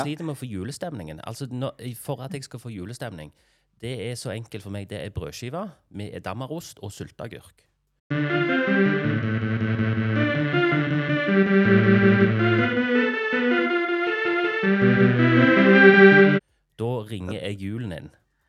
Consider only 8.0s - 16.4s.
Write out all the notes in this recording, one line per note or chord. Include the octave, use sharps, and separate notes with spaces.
D3
F4
C4
G3
D3
A2
A2
A2
A2
A2
A2
D4
D3
F4
D3
D3
D4
G3
G3
A2
G3
A2
A2
F4
B3
B3
A4
A4
B3
F4
F4
F4
A4
F4
A4
G3
B2
B2
E4
C4
G3
G4
G3
D3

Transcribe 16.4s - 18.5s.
Da ringer jeg julen inn.